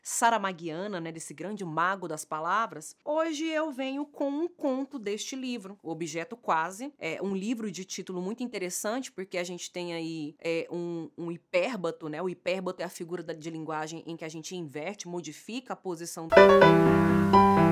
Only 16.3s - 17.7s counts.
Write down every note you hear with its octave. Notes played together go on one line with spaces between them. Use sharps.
E5
G3 B4 D5
C#5
E3 B4
G2
G2
G3 G5 B5
E3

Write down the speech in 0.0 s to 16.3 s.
saramaguiana, né, desse grande mago das palavras, hoje eu venho com um conto deste livro, O Objeto Quase, é um livro de título muito interessante porque a gente tem aí é, um, um hiper hipérbato, né? O hipérbato é a figura de linguagem em que a gente inverte, modifica a posição